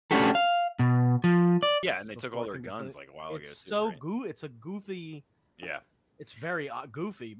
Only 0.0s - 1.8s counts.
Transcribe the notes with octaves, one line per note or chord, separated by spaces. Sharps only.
A3 C#4 D4 F#4 G4 A4
F5
B2
F3
D5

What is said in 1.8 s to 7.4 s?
yeah and they took all their guns like a while ago It's so right? goo. It's a goofy. yeah It's very uh, goofy.